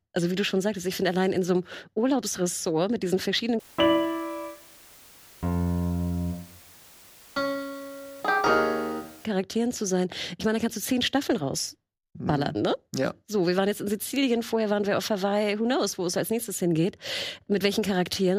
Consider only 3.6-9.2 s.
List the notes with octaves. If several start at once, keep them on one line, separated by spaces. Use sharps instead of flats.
E4 D5 F#7
F2
C#4
G4 G#4
D#2 D#3 G#4 A#4 C#5